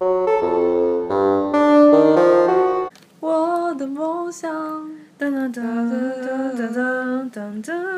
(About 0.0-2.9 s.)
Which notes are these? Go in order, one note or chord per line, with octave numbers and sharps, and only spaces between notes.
F#3
A4
F2
G2
D4
D#3
F3
F#4